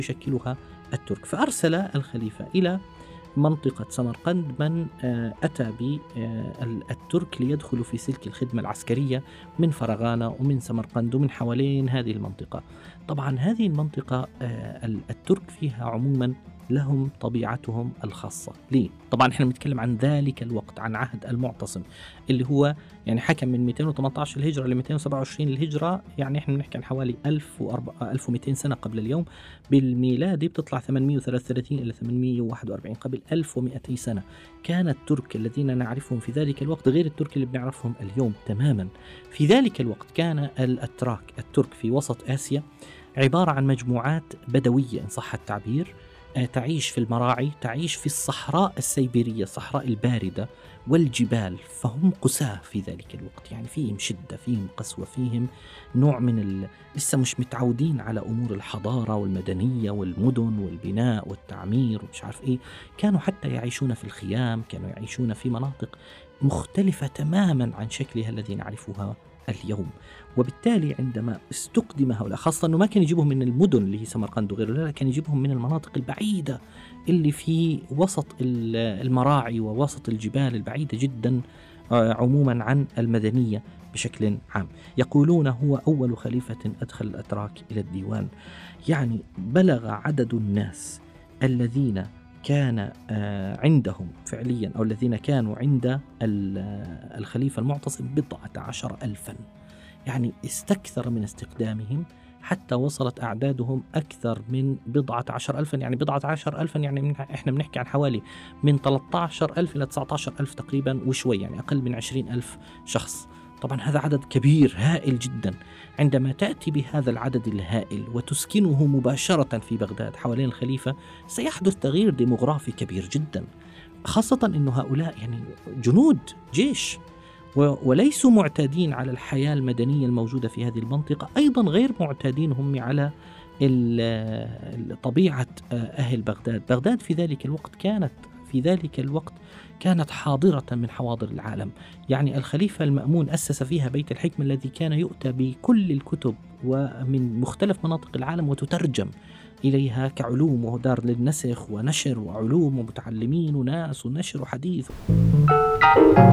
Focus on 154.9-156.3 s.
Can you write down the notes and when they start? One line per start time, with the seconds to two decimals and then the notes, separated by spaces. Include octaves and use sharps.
155.09 A1
155.33 D3
155.48 A4 F#5 E6
155.81 G5 A#5 D#6 F6 B6
155.96 D#4 E4 G4 A4 A#4 C5
156.16 A2 C3 F#3 F5 G#5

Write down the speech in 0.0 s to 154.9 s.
يشكلها الترك. فأرسل الخليفة إلى منطقة سمرقند من آه، أتى بالترك ليدخلوا في سلك الخدمة العسكرية من فرغانة ومن سمرقند ومن حوالين هذه المنطقة. طبعا هذه المنطقة آه، الترك فيها عموما لهم طبيعتهم الخاصة. ليه؟ طبعا إحنا بنتكلم عن ذلك الوقت عن عهد المعتصم اللي هو يعني حكم من 218 الهجرة ل 227 الهجرة يعني إحنا بنحكي عن حوالي 1200 سنة قبل اليوم. بالميلادي بتطلع 833 إلى 841 قبل 1200 سنة. كان الترك الذين نعرفهم في ذلك الوقت غير الترك اللي بنعرفهم اليوم تماما. في ذلك الوقت كان الأتراك الترك في وسط آسيا عبارة عن مجموعات بدوية إن صح التعبير. تعيش في المراعي تعيش في الصحراء السيبيرية الصحراء الباردة والجبال فهم قساة في ذلك الوقت. يعني فيهم شدة فيهم قسوة فيهم نوع من ال... لسه مش متعودين على أمور الحضارة والمدنية والمدن والبناء والتعمير ومش عارف إيه. كانوا حتى يعيشون في الخيام كانوا يعيشون في مناطق مختلفة تماما عن شكلها الذي نعرفها اليوم. وبالتالي عندما استقدم هؤلاء خاصة أنه ما كان يجيبهم من المدن اللي هي سمرقند وغيره لا كان يجيبهم من المناطق البعيدة اللي في وسط المراعي ووسط الجبال البعيدة جدا آه، عموما عن المدنية بشكل عام. يقولون هو أول خليفة أدخل الأتراك إلى الديوان. يعني بلغ عدد الناس الذين كان آه، عندهم فعليا أو الذين كانوا عند آه، الخليفة المعتصم بضعة عشر ألفا. يعني استكثر من استخدامهم حتى وصلت أعدادهم أكثر من بضعة عشر ألفا. يعني بضعة عشر ألفا يعني إحنا بنحكي عن حوالي من 13 ألف إلى 19 ألف تقريبا وشوي يعني أقل من 20 ألف شخص. طبعا هذا عدد كبير هائل جدا. عندما تأتي بهذا العدد الهائل وتسكنه مباشرة في بغداد حوالين الخليفة سيحدث تغيير ديموغرافي كبير جدا. خاصة أن هؤلاء يعني جنود جيش وليسوا معتادين على الحياة المدنية الموجودة في هذه المنطقة. أيضا غير معتادين هم على طبيعة أهل بغداد. بغداد في ذلك الوقت كانت في ذلك الوقت كانت حاضرة من حواضر العالم. يعني الخليفة المأمون أسس فيها بيت الحكمة الذي كان يؤتى بكل الكتب ومن مختلف مناطق العالم وتترجم إليها كعلوم ودار للنسخ ونشر وعلوم ومتعلمين وناس ونشر وحديث